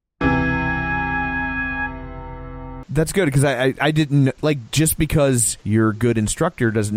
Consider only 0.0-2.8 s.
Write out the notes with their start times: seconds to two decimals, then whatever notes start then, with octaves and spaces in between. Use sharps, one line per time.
0.21 E1 C#2 C3 E3 G#5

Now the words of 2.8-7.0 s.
That's good because I, I I didn't like just because you're a good instructor doesn't